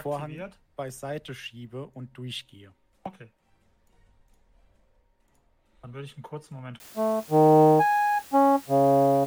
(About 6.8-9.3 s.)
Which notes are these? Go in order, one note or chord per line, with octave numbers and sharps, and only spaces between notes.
A3
D#3
G#5
C#4
C#3